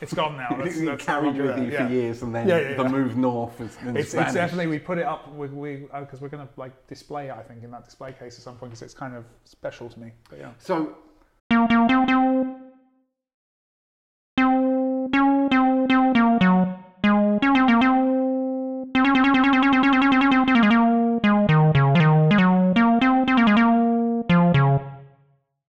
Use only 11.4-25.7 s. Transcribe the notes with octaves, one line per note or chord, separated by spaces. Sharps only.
A#3
A#3
C4
C4
C4
C#4
C4
C4
A#3
F#3
G#3
C#4
C4
A#3
C4
C4
C#4
C4
C#4
C4
C#4
C4
C#4
C4
C#4
C4
C#4
C4
C#4
C4
C4
A#3
G#3
A#3
G#3
D#3
C#3
F3
D#3
G#3
F#3
A#3
C4
C4
A#3
G#3
A#3
F3
C#3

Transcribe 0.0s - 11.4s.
It's gone now. That's, that's carried with you there, for yeah. years, and then Yeah, yeah, the move north is in It's, Spanish. it's definitely we put it up. We we because we're gonna like display it. I think in that display case at some point because it's kind of special to me. But yeah, So,